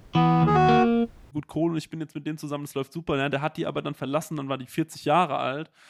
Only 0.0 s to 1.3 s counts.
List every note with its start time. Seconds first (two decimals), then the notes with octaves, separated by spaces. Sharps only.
0.15 E3 B3
0.42 D#2 G#4
0.55 F#4
0.69 A#3